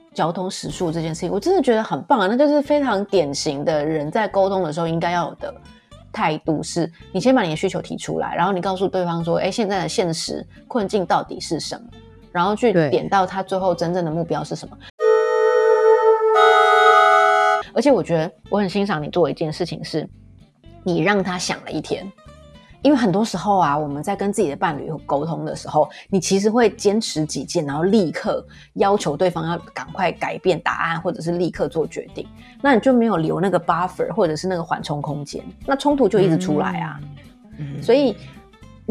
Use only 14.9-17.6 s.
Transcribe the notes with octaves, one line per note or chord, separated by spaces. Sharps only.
A4 B4 D#5
G#4 E5 F#5 D#6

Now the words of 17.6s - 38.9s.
而且我觉得我很欣赏你做一件事情，是你让他想了一天。因为很多时候啊，我们在跟自己的伴侣沟通的时候，你其实会坚持己见，然后立刻要求对方要赶快改变答案，或者是立刻做决定。那你就没有留那个 buffer 或者是那个缓冲空间，那冲突就一直出来啊。嗯，所以。